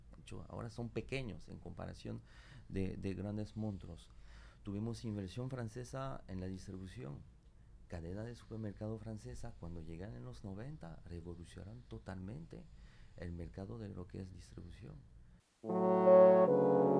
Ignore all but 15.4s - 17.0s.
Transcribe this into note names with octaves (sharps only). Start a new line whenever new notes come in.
A2 F#3
C#5
D2 C#3 F#3 B4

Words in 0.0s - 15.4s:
Hecho, ahora son pequeños en comparación de, de grandes monstruos. Tuvimos inversión francesa en la distribución. Cadena de supermercado francesa, cuando llegan en los 90, revolucionaron totalmente el mercado de lo que es distribución.